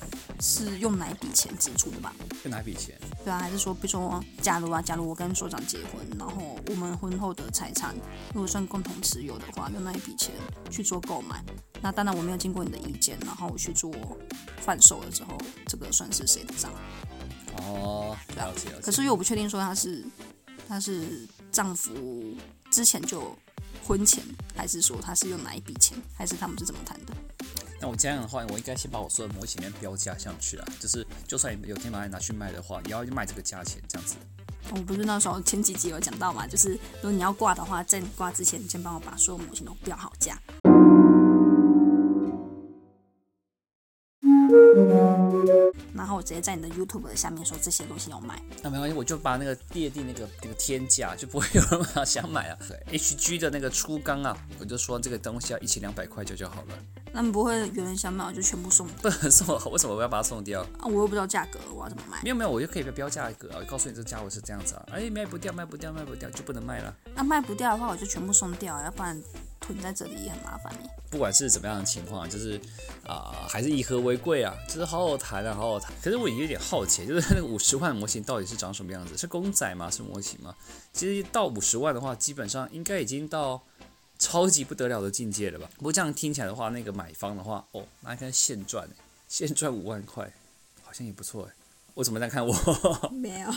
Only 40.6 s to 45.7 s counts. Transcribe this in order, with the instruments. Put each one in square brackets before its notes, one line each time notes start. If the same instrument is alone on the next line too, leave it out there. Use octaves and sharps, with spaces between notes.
[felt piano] G2 F#3 B3 D#4 F4
[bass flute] C#4
A#4
G3
F#3
F#4
C#5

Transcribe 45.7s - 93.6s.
然后我直接在你的 YouTube 的下面说这些东西要卖。那没关系，我就把那个列定那个那个天价，就不会有人想买啊。HG 的那个初缸啊，我就说这个东西要一千两百块就就好了。那你不会有人想买，我就全部送？不能送，为什么我要把它送掉？啊，我又不知道价格，我要怎么卖？没有没有，我就可以标价格啊，告诉你这价位是这样子啊。哎，卖不掉，卖不掉，卖不掉，就不能卖了。那卖不掉的话，我就全部送掉，要不然囤在这里也很麻烦呢。不管是怎么样的情况，就是啊，还是以和为贵啊，就是好好谈啊，好好谈。可是我也有点好奇，就是那个五十万模型到底是长什么样子？是公仔吗？是模型吗？其实到五十万的话，基本上应该已经到。超级不得了的境界了吧？不过这样听起来的话，那个买方的话，哦，那应该现赚，现赚五万块，好像也不错哎。为什么在看我？没有。